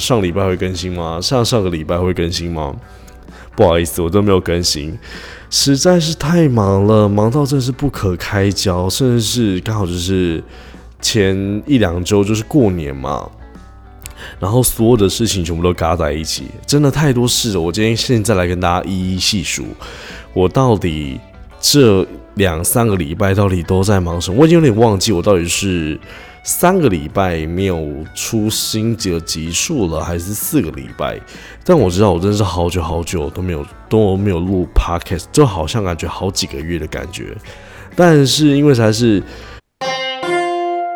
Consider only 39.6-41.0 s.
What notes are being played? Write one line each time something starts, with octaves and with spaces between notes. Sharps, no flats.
C4
F4